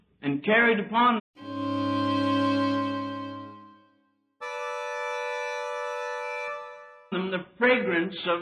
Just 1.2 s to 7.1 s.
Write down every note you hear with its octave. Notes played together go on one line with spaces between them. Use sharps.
G#2 C#4 C5
B4 D5 A5 D6 E6